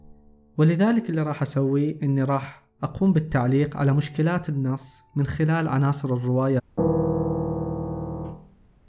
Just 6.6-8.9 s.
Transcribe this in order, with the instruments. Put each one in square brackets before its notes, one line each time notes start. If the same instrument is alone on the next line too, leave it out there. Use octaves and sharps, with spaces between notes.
[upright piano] D#1 E3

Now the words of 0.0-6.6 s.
ولذلك اللي راح أسويه أني راح أقوم بالتعليق على مشكلات النص من خلال عناصر الرواية